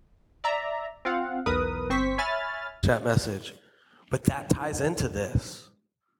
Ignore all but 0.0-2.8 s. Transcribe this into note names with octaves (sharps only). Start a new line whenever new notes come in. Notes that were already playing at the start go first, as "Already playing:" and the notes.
D5 E5 A#5
C4 F4 F5 F#5
B1 E2 A#4 B4 D#6
G1 C4 C5 C#6 B6
C#5 E5 G#5 B5 F6 A6